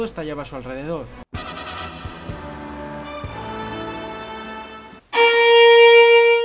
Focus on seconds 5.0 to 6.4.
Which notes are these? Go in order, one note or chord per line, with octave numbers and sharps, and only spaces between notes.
A#4